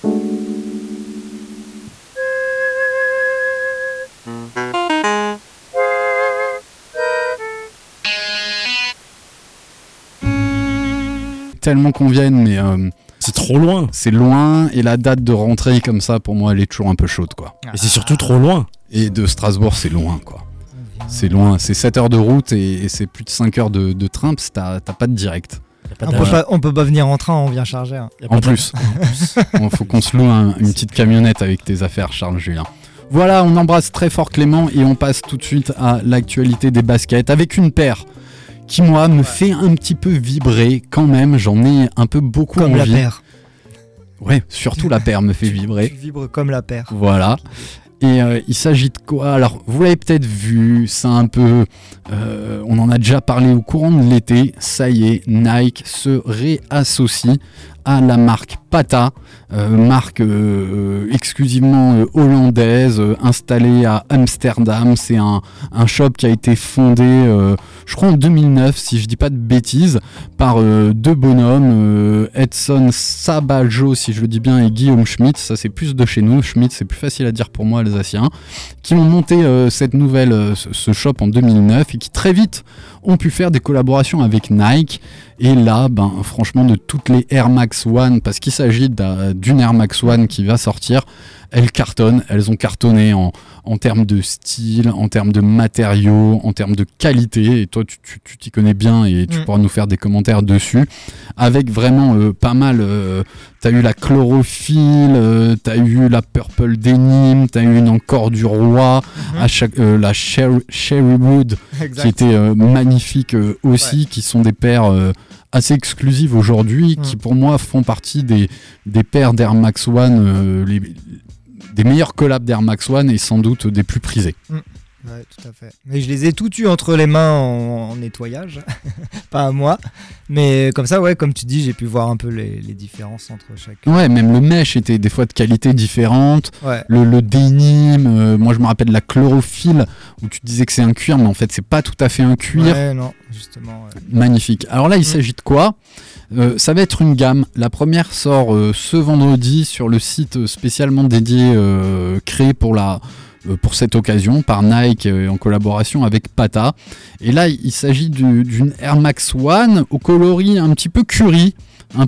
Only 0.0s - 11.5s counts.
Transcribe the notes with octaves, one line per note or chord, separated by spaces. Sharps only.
G#3 A3 D4 F#4
C5 G#6
A#2
B2
F4
D#4
G#3
G#4 C5 F5
A#4 B4 D#5 G6
A4
G#3
B3
G#1 A2 C#4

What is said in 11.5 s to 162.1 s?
tellement qu'on vienne, mais euh, C'est trop loin. c'est loin. Et la date de rentrée comme ça, pour moi, elle est toujours un peu chaude. quoi. Et c'est surtout trop loin. Et de Strasbourg, c'est loin, quoi. C'est loin, c'est 7 heures de route et, et c'est plus de 5 heures de, de train, parce que t'as pas de direct. A pas on peut, pas, on peut pas venir en train, on vient charger. hein. En plus, il faut qu'on se loue un- une petite camionnette avec tes affaires, Charles Julien. Voilà, on embrasse très fort Clément et on passe tout de suite à l'actualité des baskets avec une paire qui, moi, me fait un petit peu vibrer quand même. J'en ai un peu beaucoup Comme la envie. paire. Ouais, surtout la paire me fait vibrer. Tu vibres comme la paire. Voilà. Et euh, il s'agit de quoi? Alors, vous l'avez peut-être vu, c'est un peu. euh, on en a déjà parlé au courant de l'été. Ça y est, Nike se réassocie à la marque Euh, marque euh, exclusivement euh, hollandaise, installée à Amsterdam. C'est un, un shop qui a été fondé, je crois, en 2009, si je dis pas de bêtises, par deux bonhommes, Edson Sabajo, si je le dis bien, et Guillaume Schmitt. Ça, c'est plus de chez nous. Schmitt, c'est plus facile à dire pour moi, alsacien. Qui ont monté cette nouvelle, ce shop en 2009 et qui très vite ont pu faire des collaborations avec Nike. Et là, ben, franchement, de toutes les Air Max One, parce qu'il s'agit d'un- d'une Air Max One qui va sortir, elles cartonnent. Elles ont cartonné en, en termes de style, en termes de matériaux, en termes de qualité. Et toi, tu tu- tu t'y connais bien et tu Mm. pourras nous faire des commentaires dessus. Avec vraiment euh, pas mal. euh, t'as eu la chlorophylle, euh, t'as eu la purple denim, t'as eu une encore du roi, à chaque, la cherry, Cherrywood qui était magnifique aussi, qui sont des paires assez exclusives aujourd'hui, Mm. qui pour moi font partie des, des paires d'Air Max One les, des meilleurs collabs d'Air Max One et sans doute des plus prisés. Ouais, tout à fait. Mais je les ai tout eu entre les mains en, en nettoyage, pas à moi. Mais comme ça, ouais, comme tu dis, j'ai pu voir un peu les, les différences entre chacun. Ouais, même le mesh était des fois de qualité différente. Ouais. Le, le denim, euh, moi je me rappelle la chlorophylle où tu disais que c'est un cuir, mais en fait c'est pas tout à fait un cuir. Ouais, non, justement. ouais. Magnifique. Alors là, il Mm. s'agit de quoi? Euh, Ça va être une gamme. La première sort euh, ce vendredi sur le site spécialement dédié, euh, créé pour euh, cette occasion par Nike euh, en collaboration avec Pata. Et là, il s'agit du- d'une Air Max One au coloris un petit peu curry, un